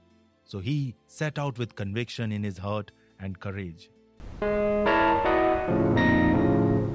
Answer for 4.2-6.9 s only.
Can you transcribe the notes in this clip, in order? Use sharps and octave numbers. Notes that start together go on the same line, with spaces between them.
G#3
E4 A#4 C#5 D5 A5 A#5
E4 F#4 D5 D#5 F#5 D#6
A2 C#3 F3
F2 A#2 D#4 A#6
A2 C#3 F3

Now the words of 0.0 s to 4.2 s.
So he set out with conviction in his heart and courage.